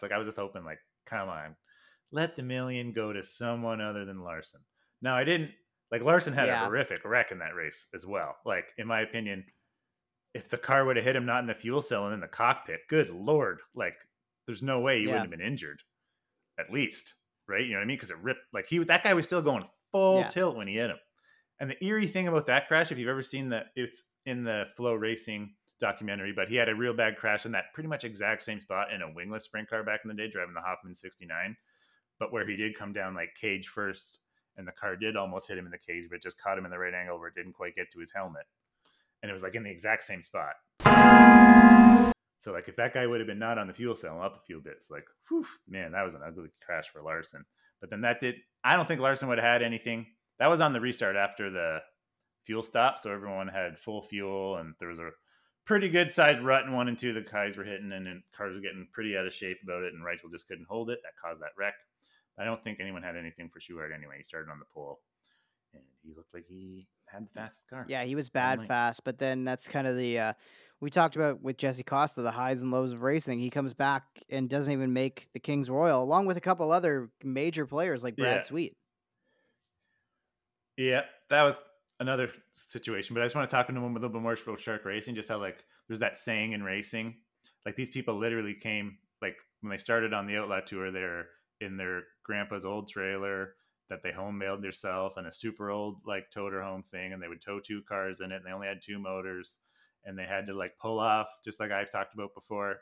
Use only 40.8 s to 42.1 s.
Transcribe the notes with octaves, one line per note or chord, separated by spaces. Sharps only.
G#3 A#3 B3 F4 G#4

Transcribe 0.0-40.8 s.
Like I was just hoping, like, come on, let the million go to someone other than Larson. Now I didn't. Like Larson had Yeah. a horrific wreck in that race as well. Like in my opinion, if the car would have hit him not in the fuel cell and in the cockpit, good lord, like there's no way he Yeah. wouldn't have been injured. At least, right? You know what I mean? Because it ripped. Like he, that guy was still going full Yeah. tilt when he hit him. And the eerie thing about that crash, if you've ever seen that, it's in the FloRacing documentary. But he had a real bad crash in that pretty much exact same spot in a wingless sprint car back in the day, driving the Hoffman '69. But where he did come down like cage first, and the car did almost hit him in the cage, but just caught him in the right angle where it didn't quite get to his helmet. And it was like in the exact same spot.